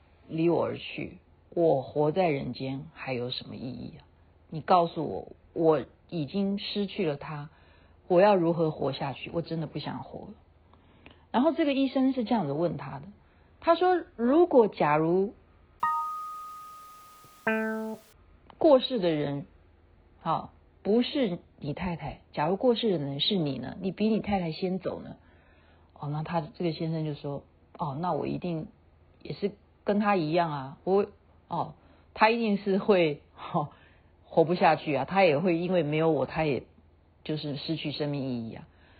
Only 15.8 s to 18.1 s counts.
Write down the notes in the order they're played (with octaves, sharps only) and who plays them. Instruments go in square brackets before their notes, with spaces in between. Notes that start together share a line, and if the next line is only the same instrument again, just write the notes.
[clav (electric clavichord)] A#5 [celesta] D#6
[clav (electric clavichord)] A3